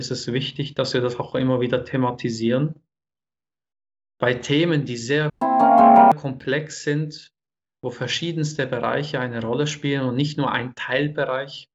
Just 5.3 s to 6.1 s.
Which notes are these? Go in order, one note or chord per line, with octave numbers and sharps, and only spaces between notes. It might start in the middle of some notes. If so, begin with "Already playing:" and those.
C4 E4
A#3 C#4
G#3 C4
G3 A#3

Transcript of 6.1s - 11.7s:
komplex sind, wo verschiedenste Bereiche eine Rolle spielen und nicht nur ein Teilbereich